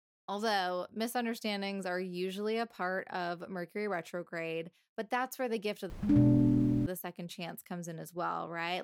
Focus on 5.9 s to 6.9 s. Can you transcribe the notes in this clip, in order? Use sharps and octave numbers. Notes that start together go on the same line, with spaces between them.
G#3
D4
B2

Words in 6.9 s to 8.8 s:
the second chance comes in as well, right?